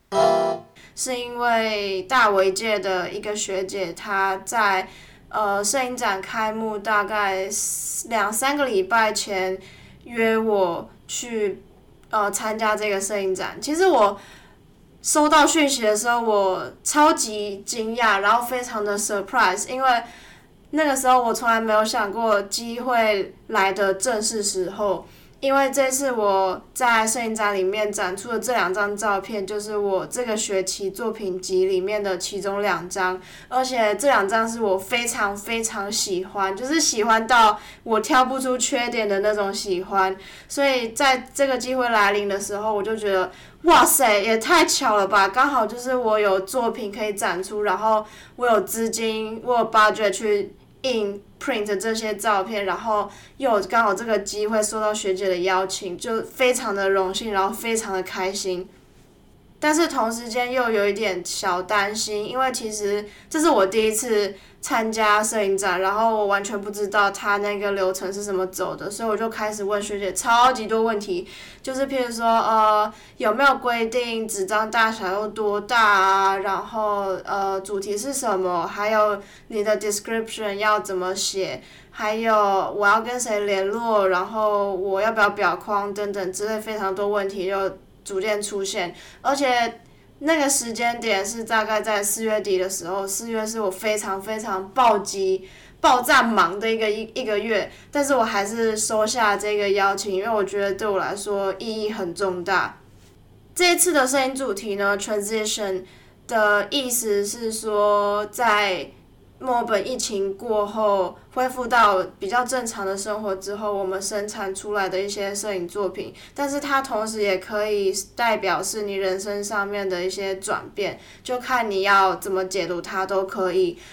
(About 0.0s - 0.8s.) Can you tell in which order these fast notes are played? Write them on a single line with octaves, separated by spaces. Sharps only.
G3 E4 E3 F4 A#3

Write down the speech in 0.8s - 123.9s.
是因为大维界的一个学姐，她在呃摄影展开幕大概两三个礼拜前约我去呃参加这个摄影展。其实我 收到讯息的时候，我超级惊讶，然后非常的 surprise，因为 那个时候我从来没有想过机会来的正是时候。因为这次我在摄影展里面展出的这两张照片，就是我这个学期作品集里面的其中两张，而且这两张是我非常非常喜欢，就是喜欢到我挑不出缺点的那种喜欢。所以在这个机会来临的时候，我就觉得，哇塞，也太巧了吧！刚好就是我有作品可以展出，然后 我有资金，我有 budget 去。印 print 这些照片，然后又刚好这个机会收到学姐的邀请，就非常的荣幸，然后非常的开心。但是同时间又有一点小担心，因为其实这是我第一次参加摄影展，然后我完全不知道他那个流程是怎么走的，所以我就开始问学姐超级多问题，就是譬如说呃有没有规定纸张大小有多大啊，然后呃主题是什么，还有你的 description 要怎么写，还有我要跟谁联络，然后我要不要裱框等等之类非常多问题就。逐渐出现，而且那个时间点是大概在四月底的时候，四月是我非常非常暴击、爆炸忙的一个一一个月，但是我还是收下这个邀请，因为我觉得对我来说意义很重大。这一次的摄影主题呢，transition 的意思是说在。墨尔本疫情过后恢复到比较正常的生活之后，我们生产出来的一些摄影作品，但是它同时也可以代表是你人生上面的一些转变，就看你要怎么解读它都可以。